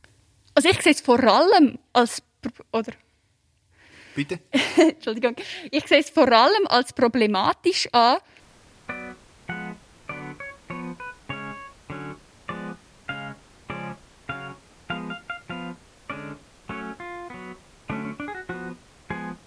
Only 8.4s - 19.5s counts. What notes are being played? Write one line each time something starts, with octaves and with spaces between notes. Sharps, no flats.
F#3 B3 D5
F3 G#3 B3 F#5
D3 F#3 B3 D5
C#5
F3 B3 C#5
B4
C#3 G#3 C#4 C#5
D3 F#3 C#4
F3 G#3 B3 D5
C#3 G#3 C#4 F5
C#3 F3 G#3 C#4 D5
C#3 F#3 C#4 F5
F3 G#3 B3 F5
F5
F5
F3 B3 F5
D3 G#3 C#4 D5
F#3 A3 C#4 C#5
F4
F#3 B3
D3 F#3 A3 C#4 D4
C#4
D4
G#4
F#4
F3 B3 F#4
F3 G#3 B3 G#4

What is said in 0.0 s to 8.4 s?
Also ich sehe es vor allem als oder Bitte? Entschuldigung. Ich sehe es vor allem als problematisch an,